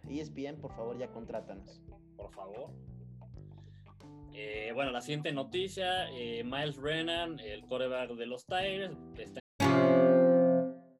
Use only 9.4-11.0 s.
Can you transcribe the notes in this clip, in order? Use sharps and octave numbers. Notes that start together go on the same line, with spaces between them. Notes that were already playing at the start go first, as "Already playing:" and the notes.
C3 F3 C#4